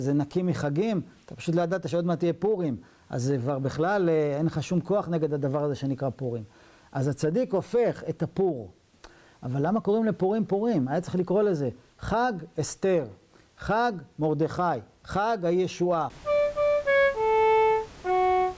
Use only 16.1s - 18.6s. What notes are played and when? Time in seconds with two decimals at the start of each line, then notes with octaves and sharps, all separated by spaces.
16.26 D5
16.56 D5
16.86 C#5
17.16 A4
18.05 F#4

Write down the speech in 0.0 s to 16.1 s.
זה נקי מחגים, אתה פשוט לא ידעת שעוד מעט תהיה פורים. אז זה כבר בכלל, אה, אין לך שום כוח נגד הדבר הזה שנקרא פורים. אז הצדיק הופך את הפור. אבל למה קוראים לפורים פורים? היה צריך לקרוא לזה חג אסתר, חג מרדכי, חג הישועה,